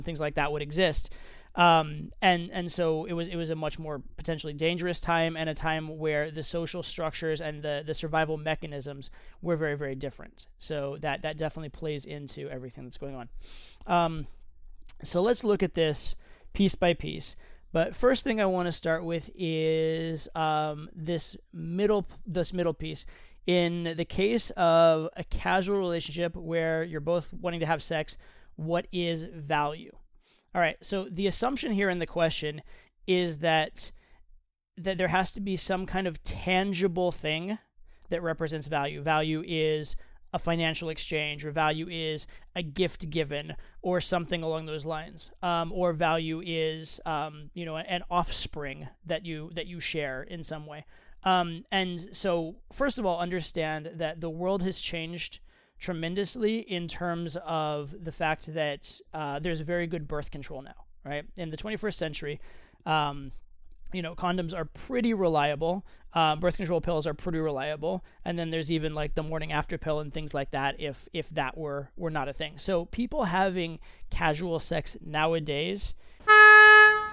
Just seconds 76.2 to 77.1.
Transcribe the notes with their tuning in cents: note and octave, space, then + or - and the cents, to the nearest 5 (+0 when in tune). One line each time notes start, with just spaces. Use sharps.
G#4 +45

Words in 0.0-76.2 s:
and things like that would exist um, and and so it was it was a much more potentially dangerous time and a time where the social structures and the the survival mechanisms were very very different. So that that definitely plays into everything that's going on. Um, so let's look at this piece by piece. But first thing I want to start with is um, this middle this middle piece. In the case of a casual relationship where you're both wanting to have sex, what is value? All right. So the assumption here in the question is that that there has to be some kind of tangible thing that represents value. Value is a financial exchange, or value is a gift given, or something along those lines. Um, or value is, um, you know, an offspring that you that you share in some way. Um, and so, first of all, understand that the world has changed tremendously in terms of the fact that uh, there's very good birth control now, right? In the 21st century, um, you know, condoms are pretty reliable. Uh, birth control pills are pretty reliable, and then there's even like the morning after pill and things like that. If if that were were not a thing, so people having casual sex nowadays,